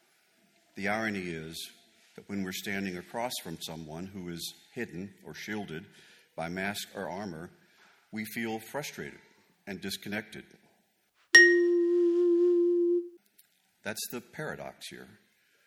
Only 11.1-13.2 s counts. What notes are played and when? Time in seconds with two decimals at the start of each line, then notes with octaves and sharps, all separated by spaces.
11.35 F4 A#6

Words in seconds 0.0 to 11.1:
The irony is that when we're standing across from someone who is hidden or shielded by mask or armor, we feel frustrated and disconnected.